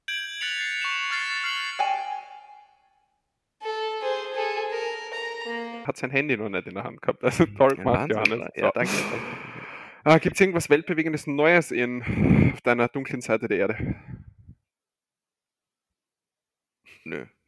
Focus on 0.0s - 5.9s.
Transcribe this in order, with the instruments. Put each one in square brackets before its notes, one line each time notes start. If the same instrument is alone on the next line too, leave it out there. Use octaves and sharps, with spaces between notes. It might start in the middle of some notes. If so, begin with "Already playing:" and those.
[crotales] G6 G#6 D7 F#7
F#6 A6 B6 C#7 F7 F#7
A6 C7
C#6 E7
C#6 F6 A6 C7
F6 C7 F#7
[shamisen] F5 G5 G#5
[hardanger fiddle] A4
G#4 C5
G#4 A4
A#4
A#5
A#3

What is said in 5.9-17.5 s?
hat sein Handy noch nicht in der Hand gehabt. Also toll Ja, gemacht, Wahnsinn. Johannes. Ja, So. danke. danke. Ah, Gibt es irgendwas Weltbewegendes Neues in, auf deiner dunklen Seite der Erde? Nö.